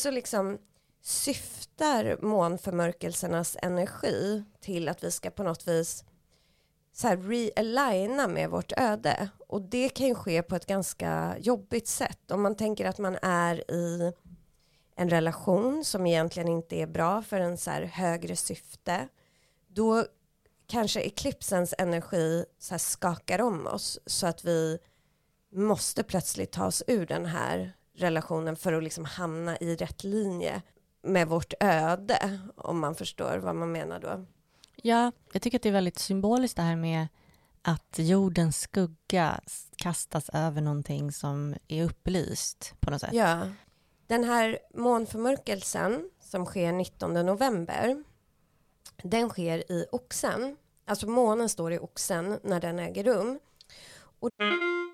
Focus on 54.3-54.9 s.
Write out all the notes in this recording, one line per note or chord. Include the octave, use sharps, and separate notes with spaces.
G#3
F4
F4